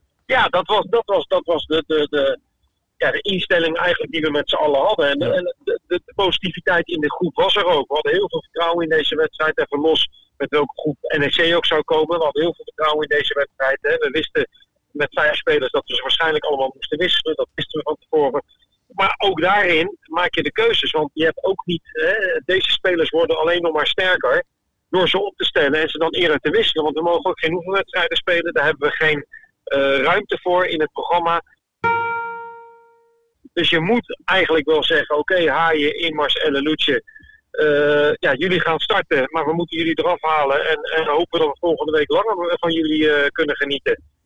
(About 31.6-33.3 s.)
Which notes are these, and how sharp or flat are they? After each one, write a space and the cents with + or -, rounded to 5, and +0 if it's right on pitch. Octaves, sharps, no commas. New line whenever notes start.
A#4 -5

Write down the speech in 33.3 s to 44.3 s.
Dus je moet eigenlijk wel zeggen: oké, Haaien, Inmars en Leluce. Uh, ja, jullie gaan starten, maar we moeten jullie eraf halen. En, en hopen dat we volgende week langer van jullie uh, kunnen genieten.